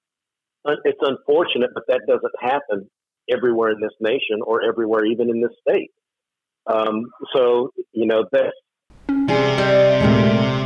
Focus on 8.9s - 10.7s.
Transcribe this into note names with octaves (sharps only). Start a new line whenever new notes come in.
C#4
C3 G3 G#4 G#5
G3 D#5
D#2 A#2 G#3 A3 C4 A#4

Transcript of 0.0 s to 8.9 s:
It's unfortunate, but that doesn't happen everywhere in this nation or everywhere, even in this state. Um, so you know that's